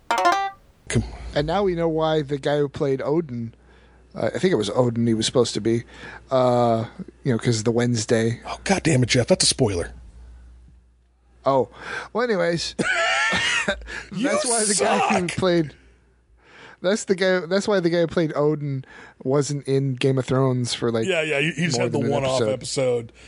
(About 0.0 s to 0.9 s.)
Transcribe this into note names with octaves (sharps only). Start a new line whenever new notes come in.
A#3
F#3
F4
G4